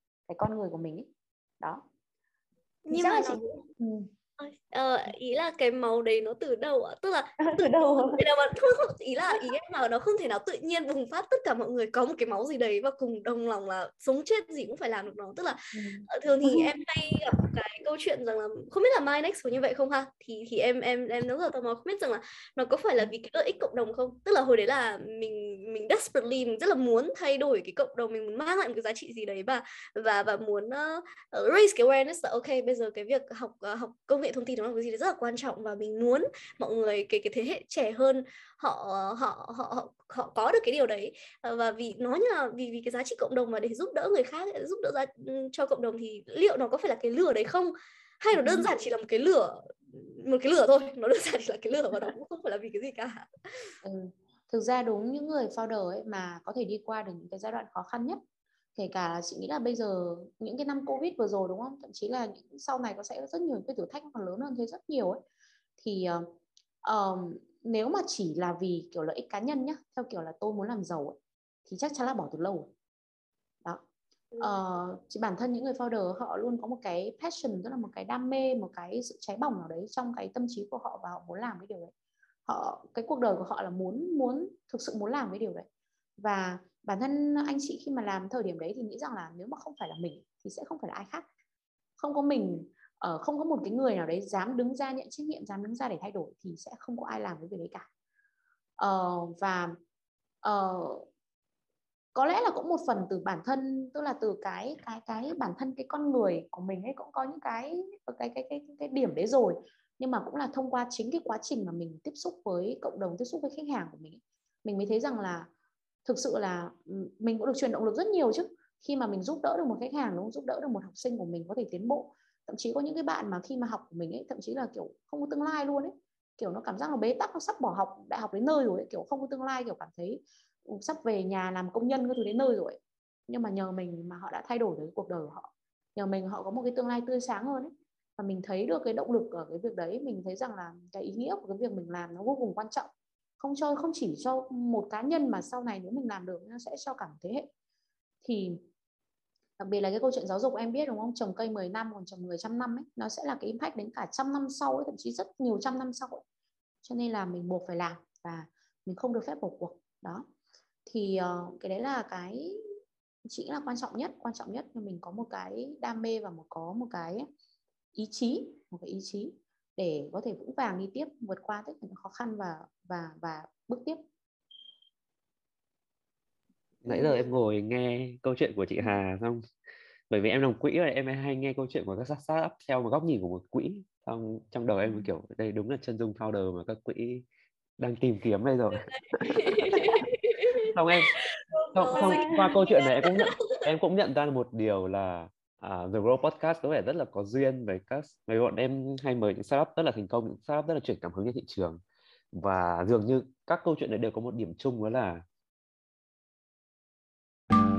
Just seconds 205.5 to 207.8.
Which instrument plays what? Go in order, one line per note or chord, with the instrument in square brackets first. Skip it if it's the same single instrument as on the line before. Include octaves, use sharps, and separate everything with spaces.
[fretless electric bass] A1 G2 [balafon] A3 D6